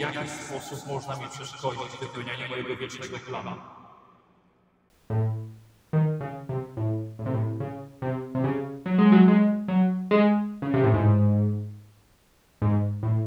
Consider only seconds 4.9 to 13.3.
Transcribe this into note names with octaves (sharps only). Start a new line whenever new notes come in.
A2
D#3
C#3
C3
A2
A2
C3
A2
C#3
C3
C3
C#3
F#3
G#3
F#3
G#3
F#3
G#3
C#3
C3
A2
G#2
G#2
A2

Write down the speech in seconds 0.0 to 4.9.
w jaki sposób można mi przeszkodzić w wypełnianiu mojego wiecznego planu.